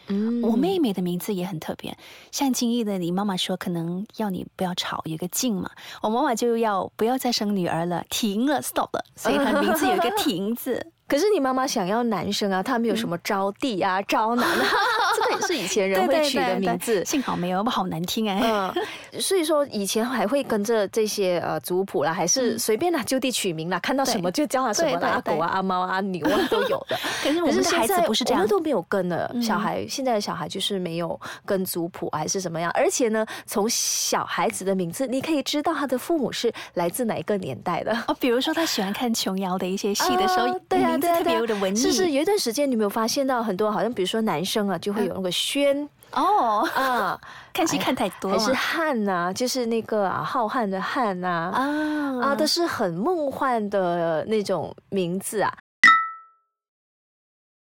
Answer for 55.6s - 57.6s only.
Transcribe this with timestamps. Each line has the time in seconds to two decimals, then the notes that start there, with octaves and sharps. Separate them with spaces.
55.84 E6 A#6 B6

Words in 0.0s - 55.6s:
嗯，我妹妹的名字也很特别，像金逸的，你妈妈说可能要你不要吵，有个静嘛。我妈妈就要不要再生女儿了，停了，stop 了，所以她名字有一个停字。可是你妈妈想要男生啊，他没有什么招弟啊、招男啊，这 个也是以前人会取的名字。幸好没有，好难听哎。嗯，所以说以前还会跟着这些呃族谱啦，还是随便啦就地取名啦，看到什么就叫他什么阿狗啊、阿猫啊、牛啊都有的。可是我们的孩子不是这样，我们都没有跟的。小孩现在的小孩就是没有跟族谱还是怎么样，而且呢，从小孩子的名字你可以知道他的父母是来自哪一个年代的。哦，比如说他喜欢看琼瑶的一些戏的时候，对啊。特别有的文艺，是是有一段时间，你没有发现到很多，好像比如说男生啊，就会有那个轩哦啊。看戏看太多，还是汉呐？就是那个啊，浩瀚的瀚呐啊啊，都是很梦幻的那种名字啊。